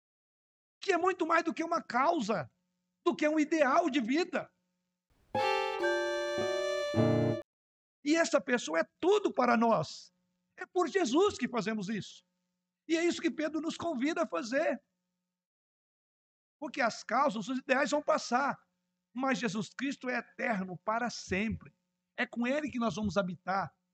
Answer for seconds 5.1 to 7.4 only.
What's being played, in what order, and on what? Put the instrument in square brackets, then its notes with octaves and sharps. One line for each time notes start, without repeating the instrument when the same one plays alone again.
[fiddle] G4 A4 [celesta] C5 [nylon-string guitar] G#5
[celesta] F4 A5 G6 [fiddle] D5
[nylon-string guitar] F#4 D#5
[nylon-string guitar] F#2 A#2 D3 [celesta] E4 F4 D#5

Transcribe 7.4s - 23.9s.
E essa pessoa é tudo para nós. É por Jesus que fazemos isso. E é isso que Pedro nos convida a fazer. Porque as causas, os ideais vão passar, mas Jesus Cristo é eterno para sempre. É com Ele que nós vamos habitar.